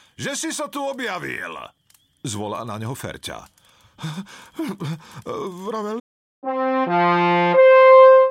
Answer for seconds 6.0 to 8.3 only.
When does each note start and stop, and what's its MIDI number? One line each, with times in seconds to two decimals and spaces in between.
6.45 6.87 60
6.87 7.53 53
7.54 8.25 72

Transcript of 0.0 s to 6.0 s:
že si sa tu objavil, Zvolá na neho Ferťa. Vravel